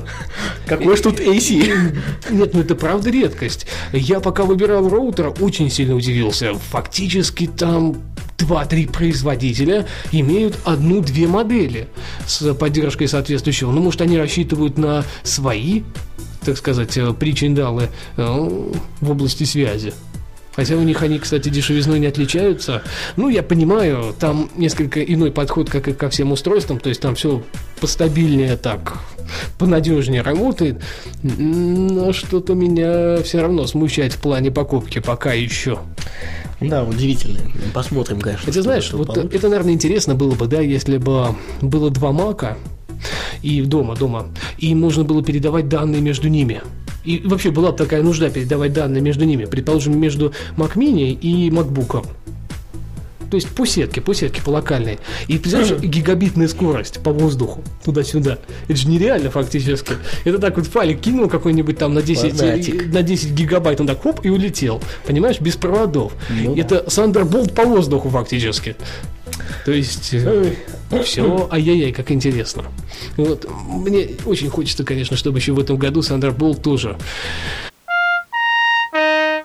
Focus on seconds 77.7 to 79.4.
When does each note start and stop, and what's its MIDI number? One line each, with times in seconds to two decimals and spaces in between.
77.89 78.16 77
78.34 78.83 82
78.94 79.37 63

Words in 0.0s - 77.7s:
N. Какой же тут AC? Нет, ну это правда редкость. Я пока выбирал роутер, очень сильно удивился. Фактически там 2-3 производителя имеют одну-две модели с поддержкой соответствующего. Ну, может, они рассчитывают на свои, так сказать, э, причиндалы э, в области связи. Хотя у них они, кстати, дешевизной не отличаются. Ну, я понимаю, там несколько иной подход, как и ко всем устройствам. То есть там все постабильнее так, понадежнее работает. Но что-то меня все равно смущает в плане покупки пока еще. Да, удивительно. Посмотрим, конечно. Хотя, знаешь, вот получится. это, наверное, интересно было бы, да, если бы было два мака и дома, дома, и можно было передавать данные между ними. И вообще была бы такая нужда передавать данные между ними, предположим, между Mac Mini и MacBook. То есть по сетке, по сетке, по локальной. И представляешь, гигабитная скорость по воздуху туда-сюда. Это же нереально фактически. Это так вот файлик кинул какой-нибудь там на 10, на 10 гигабайт, он так хоп и улетел. Понимаешь, без проводов. Ну, Это да. Thunderbolt по воздуху фактически. То есть э, все, ай-яй-яй, как интересно. Вот, мне очень хочется, конечно, чтобы еще в этом году Thunderbolt тоже